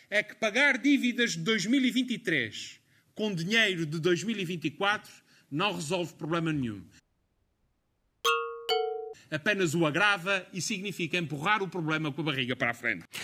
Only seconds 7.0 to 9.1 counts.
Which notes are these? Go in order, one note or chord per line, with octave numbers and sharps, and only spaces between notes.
A#4 C#6 D#6 F6 E7 F7
A4 A#4 F#5